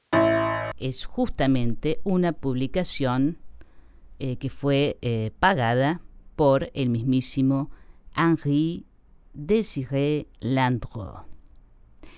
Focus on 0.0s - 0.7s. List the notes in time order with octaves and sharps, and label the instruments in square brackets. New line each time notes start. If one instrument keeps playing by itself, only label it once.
[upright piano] A1 E4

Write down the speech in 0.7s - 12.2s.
es justamente una publicación eh, que fue eh, pagada por el mismísimo Henri Désiré Landreau.